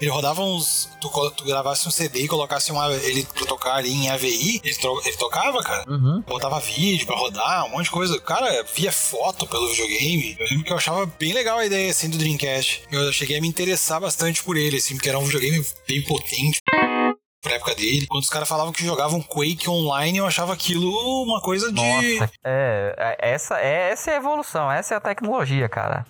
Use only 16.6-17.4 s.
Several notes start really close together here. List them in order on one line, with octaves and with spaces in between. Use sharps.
C5 D#4 F#4 B3 G#4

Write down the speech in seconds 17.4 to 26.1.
pra época dele. Quando os caras falavam que jogavam Quake online, eu achava aquilo uma coisa de... Nossa, é, é, essa, é, essa é a evolução, essa é a tecnologia, cara.